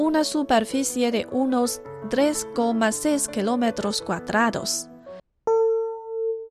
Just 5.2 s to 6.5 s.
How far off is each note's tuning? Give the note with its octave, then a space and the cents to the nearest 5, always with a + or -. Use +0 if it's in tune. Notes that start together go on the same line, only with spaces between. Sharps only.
A4 +35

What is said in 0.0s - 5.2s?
una superficie de unos 3,6 kilómetros cuadrados.